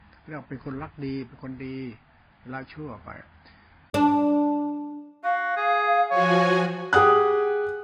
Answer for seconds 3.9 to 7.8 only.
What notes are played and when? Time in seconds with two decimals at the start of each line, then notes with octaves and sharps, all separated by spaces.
3.94 D4
5.24 F#4 F5
5.57 G#4
6.11 F3 F#4 C#5 G#5
6.93 G4 G#4 F#5 D#6 F#6